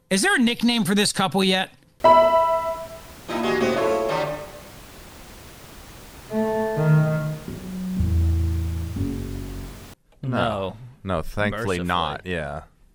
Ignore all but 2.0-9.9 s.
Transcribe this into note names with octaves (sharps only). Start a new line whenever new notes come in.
E5 B5
G2 A#2 D#4 E4
E3 G#3 F#4 G4
A2 C#3 B3 C4 F#4 C5
E4 F4 A4 C#5
D3 E3 G3
A3
D#3
F#3
E2 A2
F#1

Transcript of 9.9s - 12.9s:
No. No, thankfully Mercifully. not. Yeah.